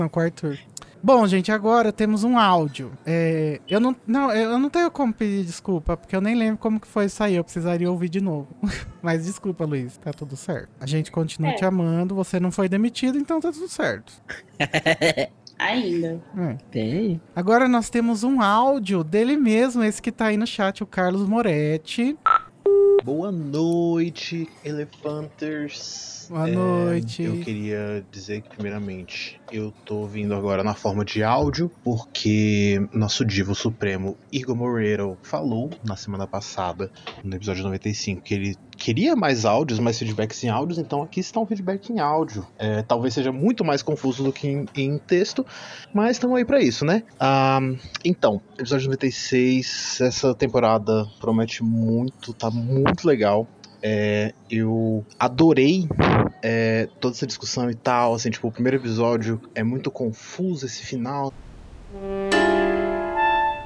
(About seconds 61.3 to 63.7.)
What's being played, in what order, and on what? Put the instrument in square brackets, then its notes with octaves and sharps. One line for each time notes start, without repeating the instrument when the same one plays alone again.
[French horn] G3
[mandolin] D4 [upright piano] E4 F4 G#4
[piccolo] A5